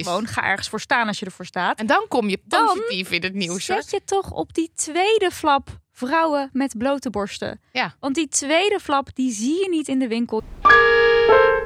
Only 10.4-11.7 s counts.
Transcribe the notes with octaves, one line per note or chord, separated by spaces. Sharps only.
G#4 A#4 D6 G#6
A4 C5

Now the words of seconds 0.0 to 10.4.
het gewoon. Ga ergens voor staan als je ervoor staat. En dan kom je Dan positief in het nieuws. Zet je toch op die tweede flap vrouwen met blote borsten. Ja. Want die tweede flap, die zie je niet in de winkel.